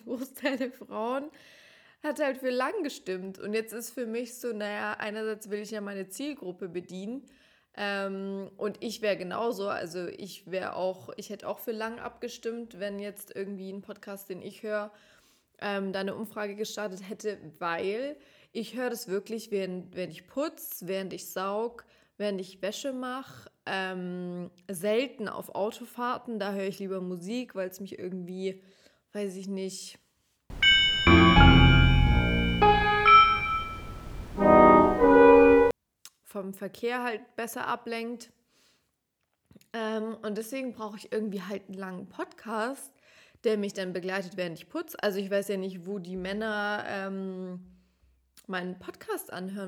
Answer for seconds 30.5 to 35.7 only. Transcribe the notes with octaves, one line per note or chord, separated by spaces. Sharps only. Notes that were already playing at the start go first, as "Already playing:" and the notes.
G6 C#7 F#7
F2 A2 D7
F1 E2 C3 G#5 F6
A#1
G#4 G#5
E6 D7
E2 B2 G3 D#4
C#4 G4 A#4 B4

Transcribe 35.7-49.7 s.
vom Verkehr halt besser ablenkt. Ähm, und deswegen brauche ich irgendwie halt einen langen Podcast, der mich dann begleitet, während ich putze. Also ich weiß ja nicht, wo die Männer ähm, meinen Podcast anhören,